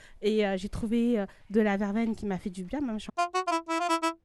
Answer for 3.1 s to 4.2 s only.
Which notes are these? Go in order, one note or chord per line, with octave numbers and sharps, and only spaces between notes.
F4
F#4
F4
E4
E4
F4
E4
E4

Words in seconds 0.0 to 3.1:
et euh, j'ai trouvé euh, de la verveine qui m'a fait du bien, moi, j'ai